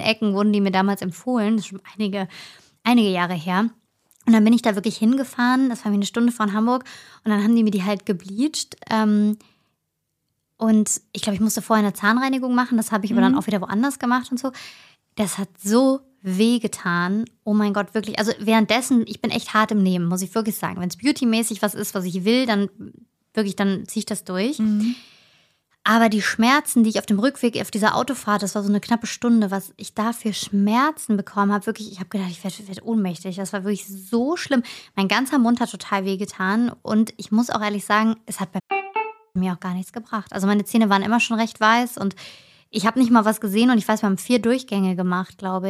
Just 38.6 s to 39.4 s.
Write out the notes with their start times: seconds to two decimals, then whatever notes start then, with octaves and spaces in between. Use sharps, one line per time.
38.71 G4
38.96 A4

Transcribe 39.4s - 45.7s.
mir auch gar nichts gebracht. Also meine Zähne waren immer schon recht weiß und ich habe nicht mal was gesehen und ich weiß, wir haben vier Durchgänge gemacht, glaube